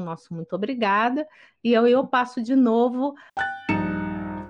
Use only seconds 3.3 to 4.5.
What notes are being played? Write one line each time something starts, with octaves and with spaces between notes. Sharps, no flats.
G5 F#6 A6
A#1 G2 D#4 A#5 C#7 E7